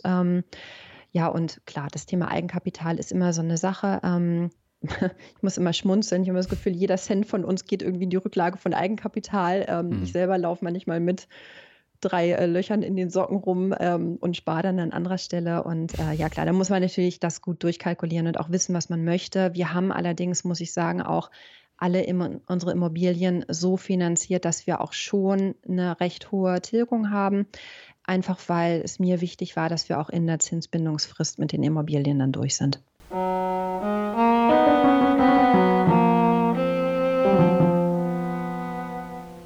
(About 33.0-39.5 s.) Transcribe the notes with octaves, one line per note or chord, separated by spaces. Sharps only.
F#3
G#3
A#3
B3 D#4
D4
C#4
C#4
B3 C4
C#4
C4
F#3
F3 A#3
C4
G3
F#3
F3
F#3
F3
B3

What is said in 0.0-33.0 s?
Ähm, ja, und klar, das Thema Eigenkapital ist immer so eine Sache. Ähm, ich muss immer schmunzeln. Ich habe das Gefühl, jeder Cent von uns geht irgendwie in die Rücklage von Eigenkapital. Mhm. Ich selber laufe manchmal mit drei äh, Löchern in den Socken rum ähm, und spare dann an anderer Stelle. Und äh, ja, klar, da muss man natürlich das gut durchkalkulieren und auch wissen, was man möchte. Wir haben allerdings, muss ich sagen, auch alle im, unsere Immobilien so finanziert, dass wir auch schon eine recht hohe Tilgung haben. Einfach weil es mir wichtig war, dass wir auch in der Zinsbindungsfrist mit den Immobilien dann durch sind.